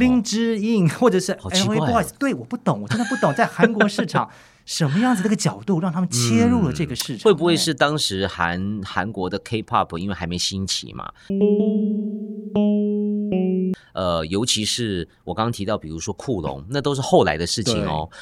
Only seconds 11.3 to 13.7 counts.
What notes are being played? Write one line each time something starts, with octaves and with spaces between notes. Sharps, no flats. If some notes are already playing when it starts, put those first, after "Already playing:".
Already playing: G3
G#3
A3
G#3
F#3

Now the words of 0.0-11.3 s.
林志颖或者是 L A Boys，对，我不懂，我真的不懂，在韩国市场。什么样子的一个角度让他们切入了这个市场？会不会是当时韩韩国的 K-pop 因为还没兴起嘛？